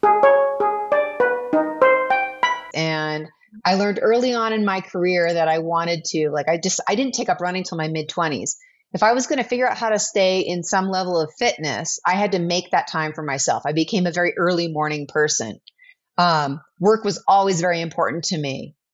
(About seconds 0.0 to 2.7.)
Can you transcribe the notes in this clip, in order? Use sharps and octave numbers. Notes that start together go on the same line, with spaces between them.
G#4
C#5
G#4
D5
B4
D#4
C5
G5
B5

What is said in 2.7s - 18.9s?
And I learned early on in my career that I wanted to, like, I just, I didn't take up running till my mid 20s. If I was going to figure out how to stay in some level of fitness, I had to make that time for myself. I became a very early morning person. Um, work was always very important to me.